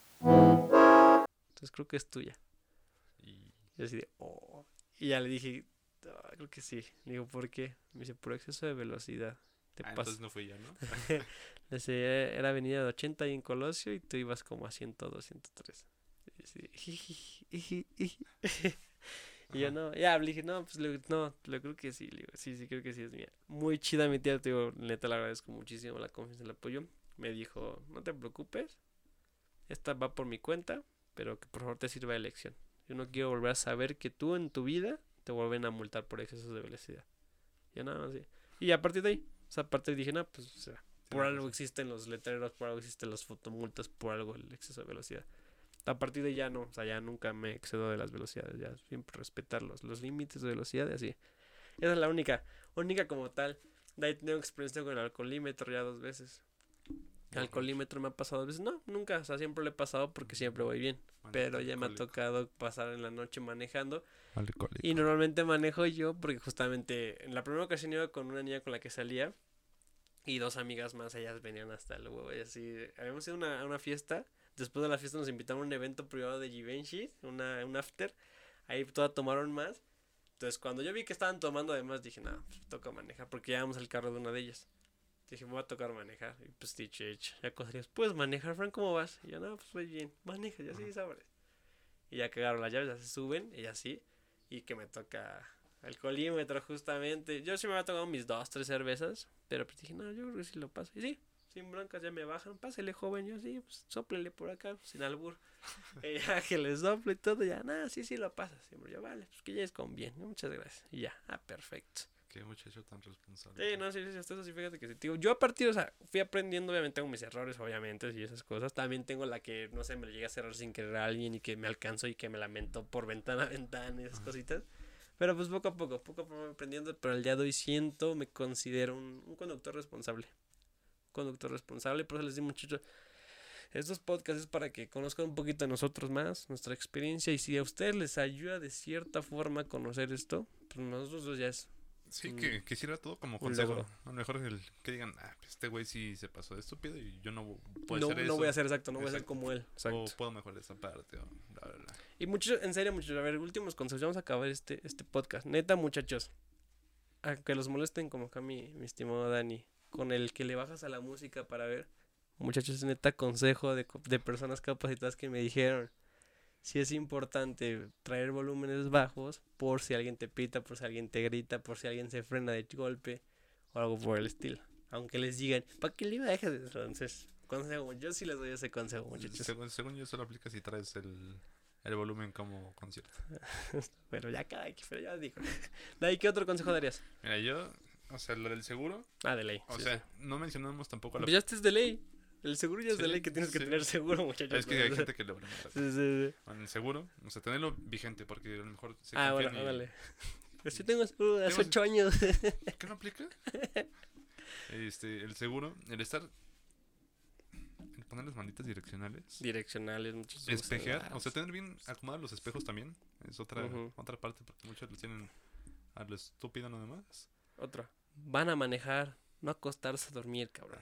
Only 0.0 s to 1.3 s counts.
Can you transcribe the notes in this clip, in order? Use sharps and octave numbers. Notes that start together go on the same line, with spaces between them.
G#2 E3 B3
C#4 E4 G#4 A#4 C5 C#5